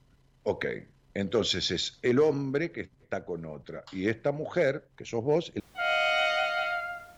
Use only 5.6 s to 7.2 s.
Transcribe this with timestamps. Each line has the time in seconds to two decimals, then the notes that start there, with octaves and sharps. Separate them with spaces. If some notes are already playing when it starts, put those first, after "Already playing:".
5.79 D#5 F5 F#5